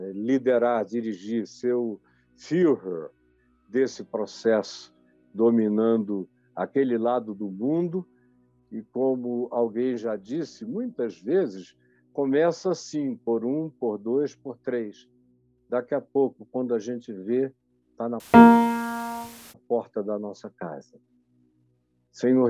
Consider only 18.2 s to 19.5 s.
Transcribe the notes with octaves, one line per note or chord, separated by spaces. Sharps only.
A#3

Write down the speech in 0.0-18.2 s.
liderar, dirigir, ser o Führer desse processo, dominando aquele lado do mundo. E como alguém já disse, muitas vezes começa assim, por um, por dois, por três. Daqui a pouco, quando a gente vê, está na